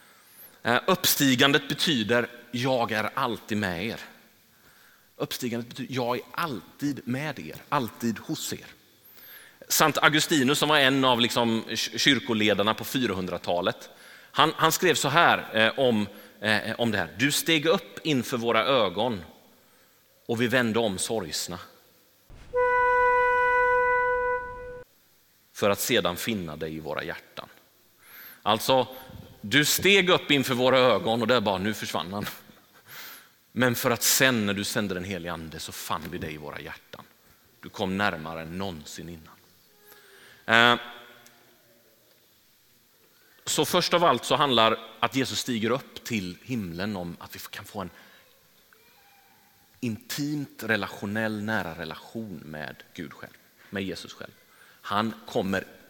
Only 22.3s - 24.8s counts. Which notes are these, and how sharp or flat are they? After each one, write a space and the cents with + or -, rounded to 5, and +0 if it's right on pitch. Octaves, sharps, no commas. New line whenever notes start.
B4 +5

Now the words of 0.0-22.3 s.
Eh, uppstigandet betyder jag är alltid med er. Uppstigandet betyder jag är alltid med er, alltid hos er. Sant Augustinus som var en av liksom kyrkoledarna på 400-talet, han, han skrev så här eh, om, eh, om det här. Du steg upp inför våra ögon och vi vände om sorgsna